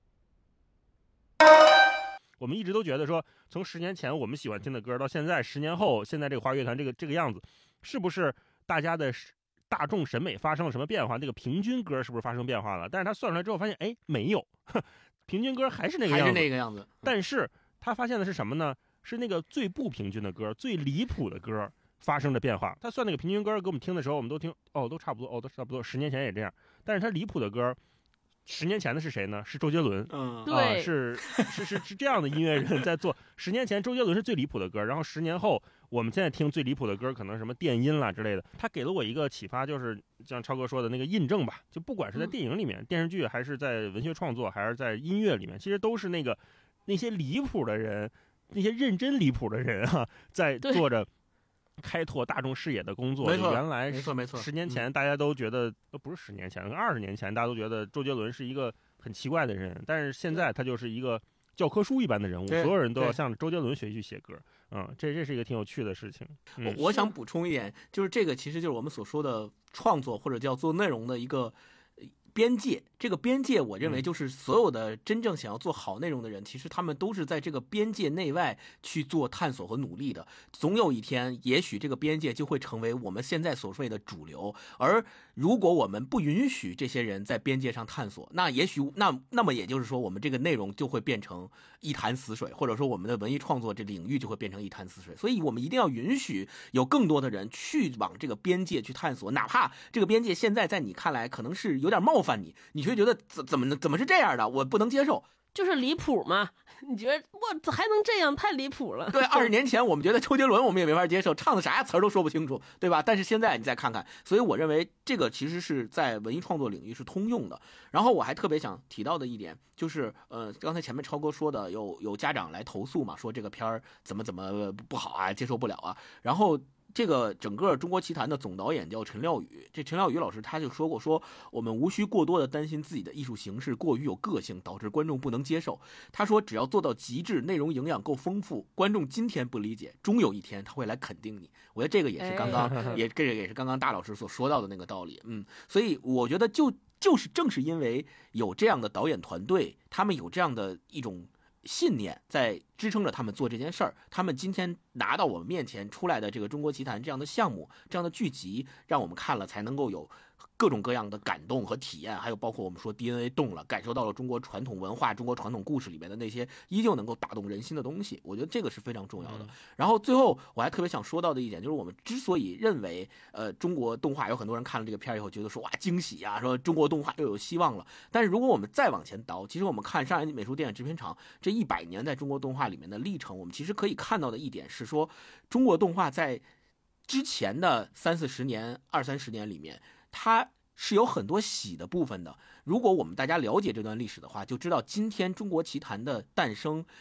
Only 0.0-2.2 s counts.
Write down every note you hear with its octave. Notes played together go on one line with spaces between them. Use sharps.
D#4
D#5
F#4
F#5
G5